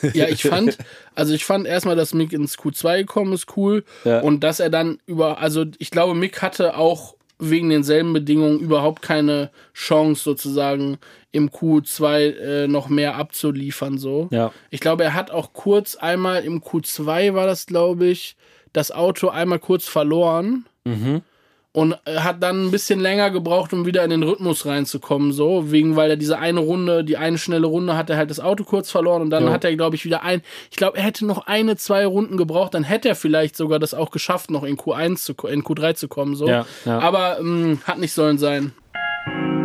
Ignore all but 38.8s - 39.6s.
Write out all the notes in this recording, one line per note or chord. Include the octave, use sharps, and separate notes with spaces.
F5 G#5
D#3 F#3 C4